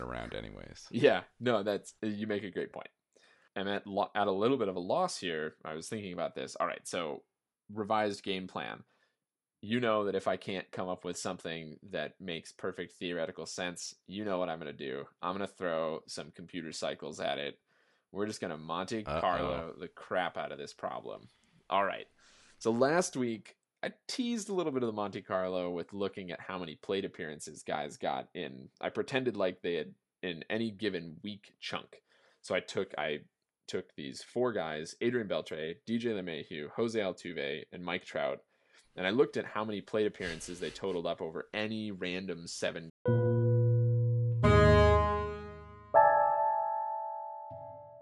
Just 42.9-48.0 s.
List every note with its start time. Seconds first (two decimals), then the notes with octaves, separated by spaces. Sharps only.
43.06 A#2 B4
44.43 D#2 G#2 G#3
45.94 D5 E5 G#5 A5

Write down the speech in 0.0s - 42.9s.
around anyways. Yeah, no, that's you make a great point. I'm at lo- at a little bit of a loss here. I was thinking about this. All right, so revised game plan. You know that if I can't come up with something that makes perfect theoretical sense, you know what I'm going to do. I'm going to throw some computer cycles at it. We're just going to Monte Uh-oh. Carlo the crap out of this problem. All right. So last week I teased a little bit of the Monte Carlo with looking at how many plate appearances guys got in. I pretended like they had in any given week chunk. So I took I took these four guys: Adrian Beltre, DJ LeMahieu, Jose Altuve, and Mike Trout, and I looked at how many plate appearances they totaled up over any random seven